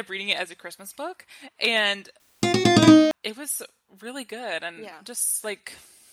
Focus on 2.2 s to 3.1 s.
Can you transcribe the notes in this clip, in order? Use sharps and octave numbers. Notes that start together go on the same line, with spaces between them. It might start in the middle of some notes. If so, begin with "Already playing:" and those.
F4
F#4
F4
D#4
E4
D#4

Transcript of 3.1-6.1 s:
it was really good, and Yeah. just like